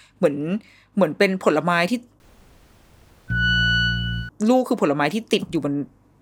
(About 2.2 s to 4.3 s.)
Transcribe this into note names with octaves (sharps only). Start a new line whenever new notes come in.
A#1 F#6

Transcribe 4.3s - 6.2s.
ลูกคือผลไม้ที่ติดอยู่บน